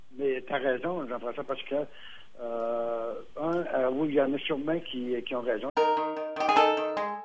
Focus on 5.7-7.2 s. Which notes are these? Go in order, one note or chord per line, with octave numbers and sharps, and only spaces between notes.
D#3 A#4
D#3
D#3
D#3 G4
G#4
D#3 A4
D#3
G#3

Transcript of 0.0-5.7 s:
Mais tu as raison, Jean-François, parce que, euh, un, euh, oui, il y en a sûrement qui, qui ont raison.